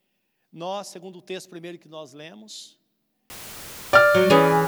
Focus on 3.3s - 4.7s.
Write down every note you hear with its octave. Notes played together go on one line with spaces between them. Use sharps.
D5 F6
F#3
E3 C#4 G#4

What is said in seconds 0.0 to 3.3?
nós, segundo o texto primeiro que nós lemos,